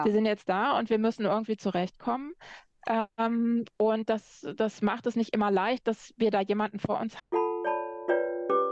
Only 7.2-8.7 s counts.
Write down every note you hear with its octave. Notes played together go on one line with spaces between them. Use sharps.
F4 A4 F#5 A5 B5
C#5 D5 A5 B5
F4 A#4 B4 C#5 D5 G5
C#4 G4 B4 D6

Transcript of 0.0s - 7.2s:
Sie sind jetzt da und wir müssen irgendwie zurechtkommen. Ähm, und das, das macht es nicht immer leicht, dass wir da jemanden vor uns